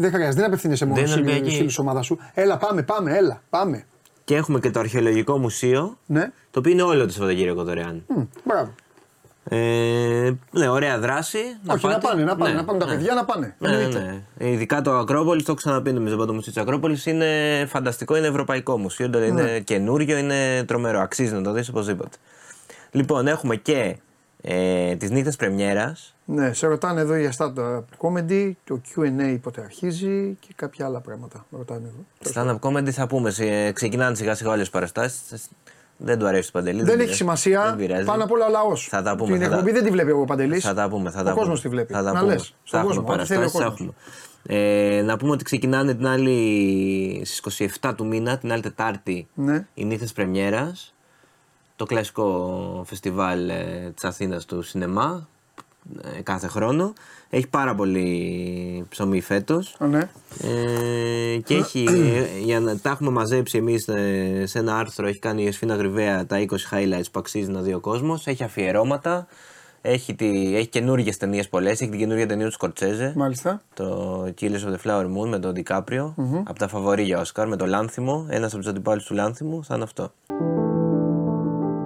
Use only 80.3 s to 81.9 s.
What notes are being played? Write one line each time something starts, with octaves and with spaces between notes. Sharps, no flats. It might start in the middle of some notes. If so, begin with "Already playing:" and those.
Already playing: D4 G4
E3
A3
E3
D4
E3
A3
D4
G4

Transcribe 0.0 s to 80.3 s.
Δεν χρειάζεται, δεν απευθύνεσαι μόνο Δεν είναι στους Ολυμπιακοί. φίλους της ομάδας σου. Έλα, πάμε, πάμε, έλα, πάμε. Και έχουμε και το Αρχαιολογικό Μουσείο. Ναι, Το οποίο είναι όλο το Σαββατοκύριακο δωρεάν. Μμ, μπράβο. Ε, ναι, ωραία δράση. Όχι, να πάτε. πάνε, να πάνε, Ναι, να πάνε τα ναι. παιδιά να πάνε. Ναι, ναι, Εννοείται. ναι. Ειδικά το Ακρόπολης, το έχω ξαναπεί νομίζω από το Μουσείο της Ακρόπολης. Είναι φανταστικό, είναι ευρωπαϊκό μουσείο. δηλαδή Είναι Ναι. καινούριο, είναι τρομερό. Αξίζει να το δεις οπωσδήποτε. Λοιπόν, έχουμε και ε, τις νύχτες Πρεμιέρας. Ναι, σε ρωτάνε εδώ για stand-up comedy, το QA πότε αρχίζει και κάποια άλλα πράγματα. Με ρωτάνε εδώ. Stand-up comedy θα πούμε. ε, Ξεκινάνε σιγά σιγά όλες τι παραστάσεις. Δεν του αρέσει το παντελή. Δεν πειράζει. έχει σημασία. Δεν πειράζει. Πάνω απ' όλα ο λαός. Θα τα πούμε. Την θα τα- εκπομπή δεν τη βλέπει ο Παντελής. Θα τα πούμε. Θα τα Ο κόσμος πούμε. τη βλέπει. Θα τα να πούμε. λες. Θα Στον κόσμο. έχουμε Ό,τι θέλει ο παραστάσεις, θα κόσμος. έχουμε. Ε, να πούμε ότι ξεκινάνε την άλλη στις 27 του μήνα, την άλλη Τετάρτη, Ναι. οι νύχτες πρεμιέρας, το κλασικό φεστιβάλ ε, της Αθήνας του σινεμά, ε, κάθε χρόνο. Έχει πάρα πολύ ψωμί φέτος. Α, Ναι. Ε, και έχει, ε, για να τα έχουμε μαζέψει εμείς ε, σε ένα άρθρο, έχει κάνει η Εσφίνα Γρυβαία τα 20 highlights που αξίζει να δει ο κόσμος, έχει αφιερώματα, έχει, τη, έχει καινούργιες ταινίες πολλές, έχει την καινούργια ταινία του Σκορτσέζε, Μάλιστα. το Killers of the Flower Moon με τον Ντικάπριο, από τα φαβορή για Όσκαρ, με το Λάνθιμο, ένας από τους αντιπάλους του Λάνθιμου, θα είναι αυτό,